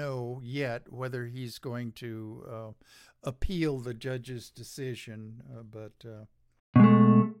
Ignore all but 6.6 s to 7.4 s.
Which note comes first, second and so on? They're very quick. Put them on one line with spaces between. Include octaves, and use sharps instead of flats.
B2 G#3 A3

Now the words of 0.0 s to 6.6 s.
know yet whether he's going to uh, appeal the judge's decision, uh, but uh,